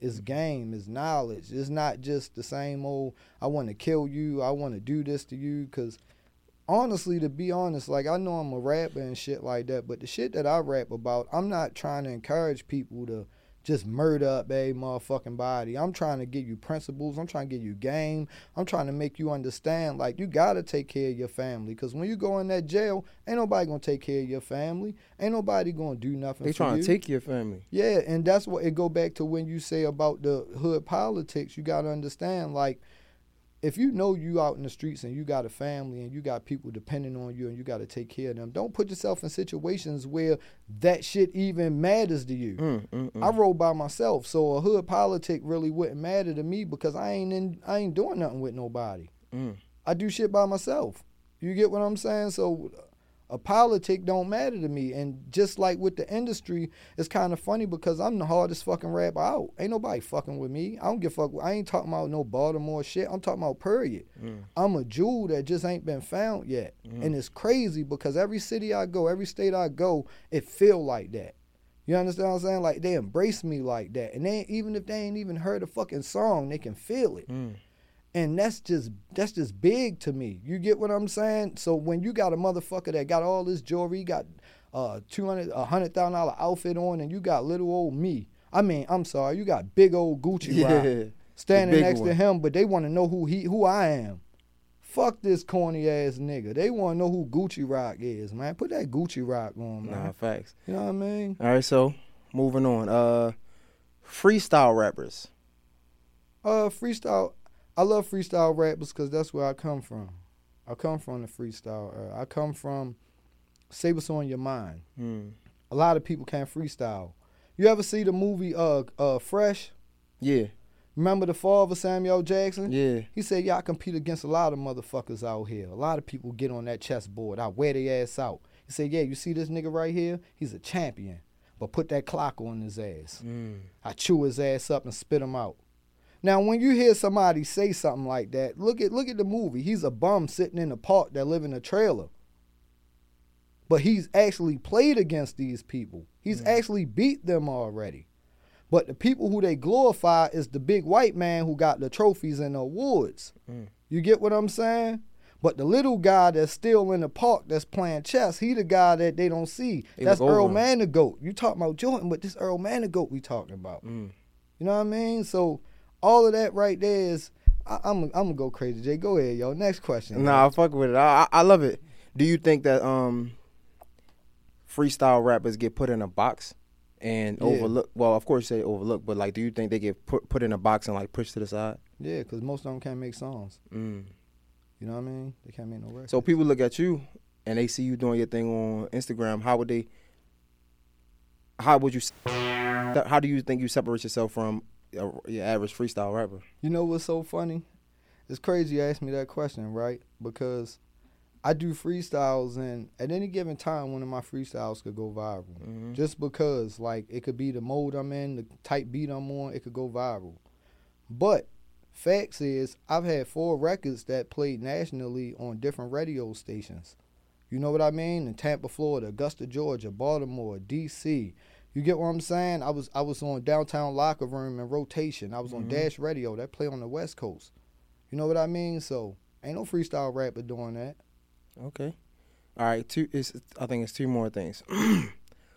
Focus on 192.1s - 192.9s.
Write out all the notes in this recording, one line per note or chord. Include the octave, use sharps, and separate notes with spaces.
B2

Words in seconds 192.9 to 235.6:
How do you think you separate yourself from your average freestyle rapper? You know what's so funny? It's crazy you asked me that question, right? Because I do freestyles, and at any given time, one of my freestyles could go viral. Mhm. Just because, like, it could be the mode I'm in, the type beat I'm on, it could go viral. But facts is, I've had four records that played nationally on different radio stations. You know what I mean? In Tampa, Florida, Augusta, Georgia, Baltimore, D.C. You get what I'm saying? I was I was on downtown locker room and rotation. I was on Mhm. Dash Radio that play on the West Coast. You know what I mean? So ain't no freestyle rapper doing that. Okay. All right. Two. It's, I think it's two more things.